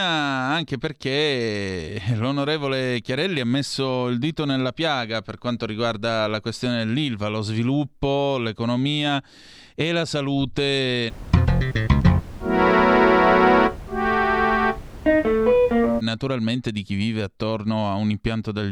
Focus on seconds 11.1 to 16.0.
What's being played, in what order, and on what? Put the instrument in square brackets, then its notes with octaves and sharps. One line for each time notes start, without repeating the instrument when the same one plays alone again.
[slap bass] F2 B2 F3
F1 F3
C3
A2
C#2 B2
A1 F2 C#3 F3
[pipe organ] F#3 A3 B3 E4 F#4 A#4
A3 F#4 G4
[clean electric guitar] D#4
A3
B4
A#3
A#2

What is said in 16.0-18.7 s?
naturalmente di chi vive attorno a un impianto del